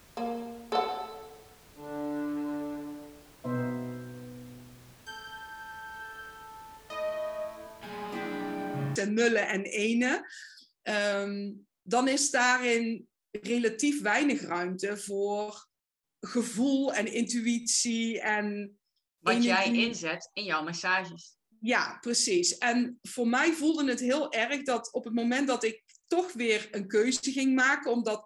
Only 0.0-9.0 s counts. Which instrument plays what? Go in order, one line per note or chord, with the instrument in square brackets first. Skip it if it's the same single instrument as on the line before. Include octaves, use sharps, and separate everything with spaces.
[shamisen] A#3
A4 F#5
[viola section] D3 [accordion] D4
[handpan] B2 B3 D#4 C5 E5
[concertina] A4 [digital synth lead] G6
[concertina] A3 E4 [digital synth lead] D#5
[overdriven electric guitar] G3 G#3 [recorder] G#5
[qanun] D4 E4 D5 [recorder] G5
[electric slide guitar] A2 C#3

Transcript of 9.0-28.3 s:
en nullen en enen. Um, dan is daarin relatief weinig ruimte voor gevoel en intuïtie en wat jij inzet in jouw massages. Ja, precies. En voor mij voelde het heel erg dat op het moment dat ik toch weer een keuze ging maken, omdat